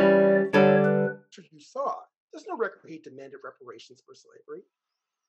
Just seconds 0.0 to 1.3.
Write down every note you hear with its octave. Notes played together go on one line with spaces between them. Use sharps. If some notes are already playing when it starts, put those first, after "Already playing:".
Already playing: E3 G3 C#4 D5
D3 G3 D4 A4 C#5
B4